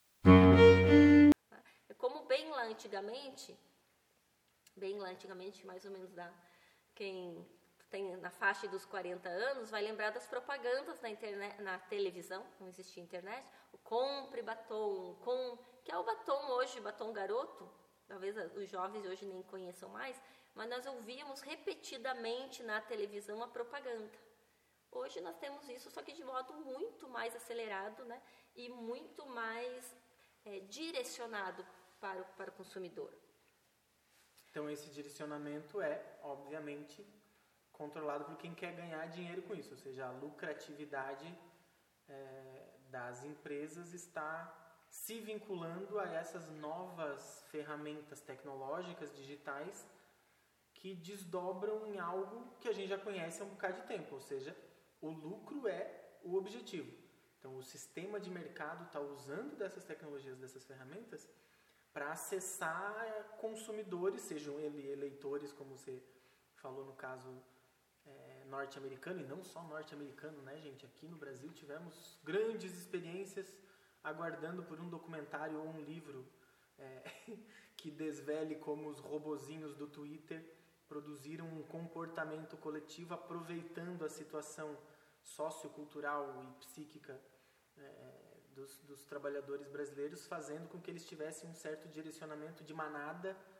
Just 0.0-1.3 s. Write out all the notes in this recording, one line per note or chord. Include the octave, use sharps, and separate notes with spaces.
F#2 F#3
A#4
D4